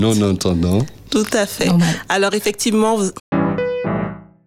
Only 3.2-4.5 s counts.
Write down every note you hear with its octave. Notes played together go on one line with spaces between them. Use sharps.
A1 G2 E3 G3 C#4
B4
B1 A2 E3 G3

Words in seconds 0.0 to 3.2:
Non-entendants Tout à fait. Normal. Alors effectivement,